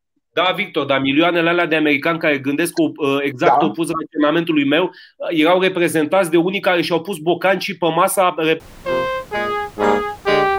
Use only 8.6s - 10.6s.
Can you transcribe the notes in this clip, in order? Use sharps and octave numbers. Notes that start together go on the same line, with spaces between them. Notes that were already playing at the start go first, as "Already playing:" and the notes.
C3 F3 A#3 C5
A#2 G#3 G#4
G#2 G3 A#3 G#4
D3 G#3 G4